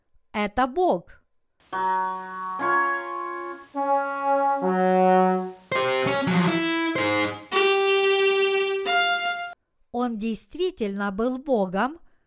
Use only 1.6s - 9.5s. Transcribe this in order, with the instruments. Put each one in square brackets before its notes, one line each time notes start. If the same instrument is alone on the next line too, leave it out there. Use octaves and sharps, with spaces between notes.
[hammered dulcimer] F#3
C#4 F4 C#5
[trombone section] C#4
F#3
[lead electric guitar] G4 C5
C#4
F3 F#3
E4
D#4 C5
[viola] G4
F5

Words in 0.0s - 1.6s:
это Бог.